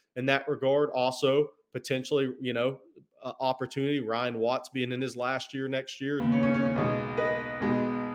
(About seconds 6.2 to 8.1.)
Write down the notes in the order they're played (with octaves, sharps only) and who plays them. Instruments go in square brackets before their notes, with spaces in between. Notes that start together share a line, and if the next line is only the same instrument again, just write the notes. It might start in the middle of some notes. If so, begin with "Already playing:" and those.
Already playing: [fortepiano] D#2 C#3 G#3 B3
C#4
C#4
C#4
C#4
B1 B2 G#3
B4 D#5
B1 B2 G#3